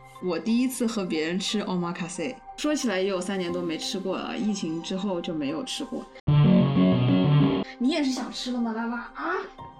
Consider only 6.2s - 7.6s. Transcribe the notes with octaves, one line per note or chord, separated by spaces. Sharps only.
D3
F#3 A#3
C#3
F#3 C#4
B2
F#3 C#4
D3
G3 C#4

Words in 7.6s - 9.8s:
你也是想吃了吗，拉拉啊？